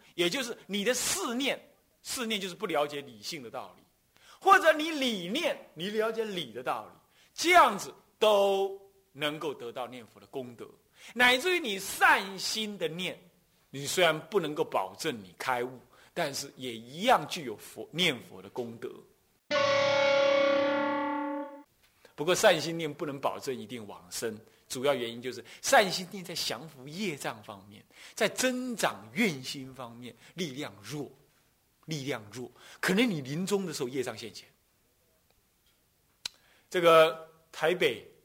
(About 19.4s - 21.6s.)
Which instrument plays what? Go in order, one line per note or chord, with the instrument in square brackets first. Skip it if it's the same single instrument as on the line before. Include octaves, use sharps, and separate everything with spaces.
[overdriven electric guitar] D4 C#5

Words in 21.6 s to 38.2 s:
不过善心念不能保证一定往生，主要原因就是善心念在降服业障方面，在增长愿心方面力量弱，力量弱。可能你临终的时候业障现前。这个台北